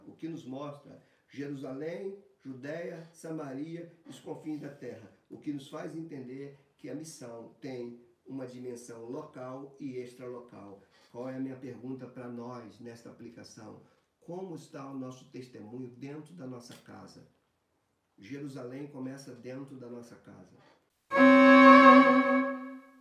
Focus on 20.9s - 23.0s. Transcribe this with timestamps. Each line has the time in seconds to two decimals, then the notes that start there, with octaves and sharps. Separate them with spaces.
21.13 C4 C#5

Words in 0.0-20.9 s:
O que nos mostra Jerusalém, Judéia, Samaria os confins da terra. O que nos faz entender que a missão tem uma dimensão local e extralocal. Qual é a minha pergunta para nós nesta aplicação? Como está o nosso testemunho dentro da nossa casa? Jerusalém começa dentro da nossa casa